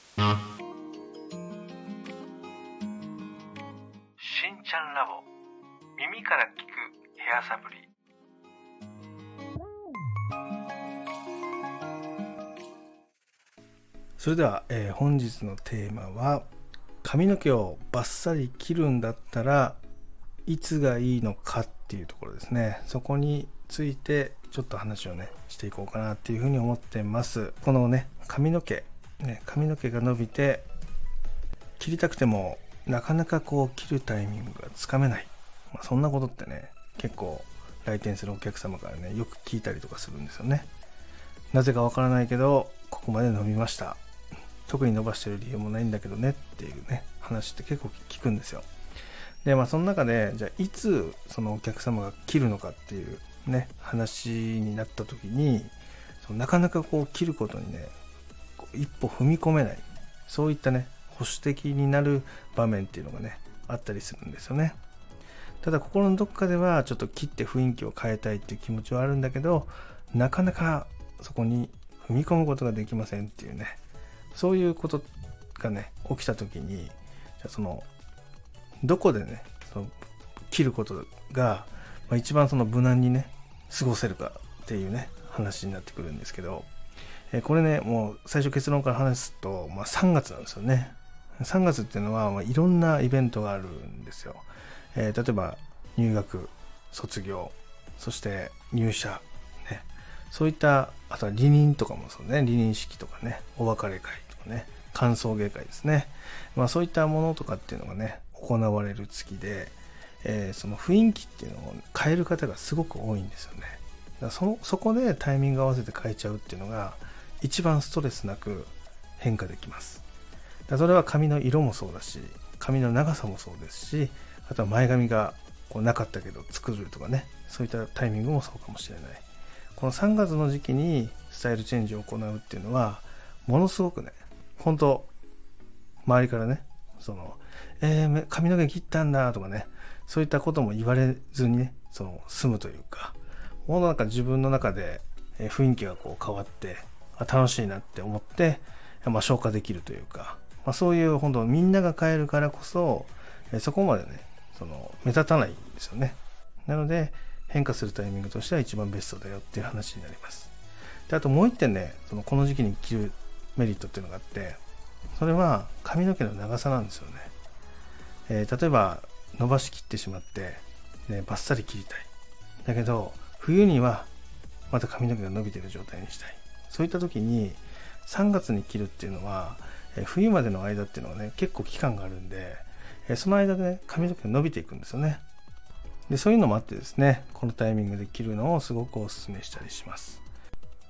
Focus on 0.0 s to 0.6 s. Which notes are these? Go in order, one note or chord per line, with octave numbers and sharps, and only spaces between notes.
G#2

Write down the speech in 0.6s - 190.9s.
しんちゃんラボ。耳から聞くヘアサプリ。それでは、えー、本日のテーマは髪の毛をバッサリ切るんだったらいつがいいのかっていうところですね。そこについてちょっと話をねしていこうかなっていうふうに思ってます。このね髪の毛ね髪の毛が伸びて切りたくてもなかなかこう切るタイミングがつかめない、まあ、そんなことってね結構来店するお客様からねよく聞いたりとかするんですよね。なぜかわからないけどここまで伸びました。特に伸ばしてる理由もないんだけどねっていうね話って結構聞くんですよ。でまあその中でじゃあいつそのお客様が切るのかっていうね、話になった時に、そのなかなかこう切ることにね、一歩踏み込めない、そういったね、保守的になる場面っていうのがね、あったりするんですよね。ただ心のどこかではちょっと切って雰囲気を変えたいっていう気持ちはあるんだけど、なかなかそこに踏み込むことができませんっていうね、そういうことがね、起きた時に、じゃその、どこでね、その切ることが、まあ、一番その無難にね、過ごせるかっていうね、話になってくるんですけど、えこれね、もう最初結論から話すと、まあ、3月なんですよね。3月っていうのは、まあ、いろんなイベントがあるんですよ。えー、例えば入学、卒業、そして入社、ね、そういった、あとは離任とかもそうね、離任式とかね、お別れ会とかね、歓送迎会ですね。まあそういったものとかっていうのがね、行われる月で、えー、その雰囲気っていうのを変える方がすごく多いんですよね。だそのそこでタイミング合わせて変えちゃうっていうのが一番ストレスなく変化できます。だそれは髪の色もそうだし、髪の長さもそうですし、あとは前髪がこうなかったけど作るとかね、そういったタイミングもそうかもしれない。この3月の時期にスタイルチェンジを行うっていうのは、ものすごくね、本当周りからね、その、えー、髪の毛切ったんだとかね、そういったことも言われずにね、その、済むというか、もうなんか自分の中で雰囲気がこう変わって、楽しいなって思って、まあ、消化できるというか、まあ、そういう本当みんなが変えるからこそ、そこまでね、その、目立たないんですよね。なので、変化するタイミングとしては一番ベストだよっていう話になります。で、あともう一点ね、その、この時期に着るメリットっていうのがあって、それは髪の毛の長さなんですよね。えー、例えば、伸ばしきってしまって、ね、バッサリ切りたい。だけど、冬にはまた髪の毛が伸びてる状態にしたい。そういった時に、3月に切るっていうのは、え冬までの間っていうのはね、結構期間があるんで、えその間でね、髪の毛が伸びていくんですよね。で、そういうのもあってですね、このタイミングで切るのをすごくお勧めしたりします。